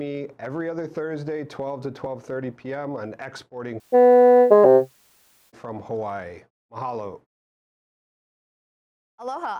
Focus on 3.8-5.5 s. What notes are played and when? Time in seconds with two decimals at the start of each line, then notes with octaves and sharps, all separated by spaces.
3.93 B3
4.51 G#3
4.64 C3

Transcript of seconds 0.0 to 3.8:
me every other Thursday, 12 to 12:30 p.m. on Exporting